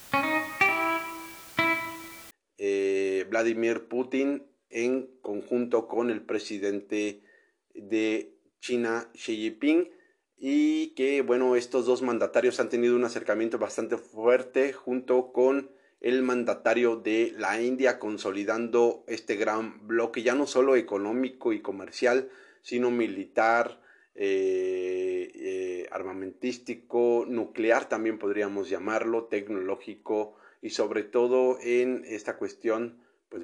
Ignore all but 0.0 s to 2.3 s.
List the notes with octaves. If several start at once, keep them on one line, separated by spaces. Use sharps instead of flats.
C#4
D#4
G4
E4
E4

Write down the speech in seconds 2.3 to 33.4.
eh, Vladimir Putin en conjunto con el presidente de China Xi Jinping y que bueno estos dos mandatarios han tenido un acercamiento bastante fuerte junto con el mandatario de la India consolidando este gran bloque ya no solo económico y comercial, sino militar, eh, eh, armamentístico, nuclear también podríamos llamarlo, tecnológico y sobre todo en esta cuestión, pues